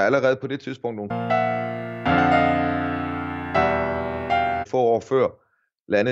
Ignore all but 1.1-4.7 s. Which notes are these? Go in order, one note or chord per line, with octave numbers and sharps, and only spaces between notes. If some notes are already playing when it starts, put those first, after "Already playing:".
Already playing: A#2 F3 F5
E5 F#5
F2 D3 F3 F5
F#5
D#5 F5
E2 B2 G3 E5 F#5
F5 G5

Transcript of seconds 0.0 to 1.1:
er allerede på det tidspunkt, nogle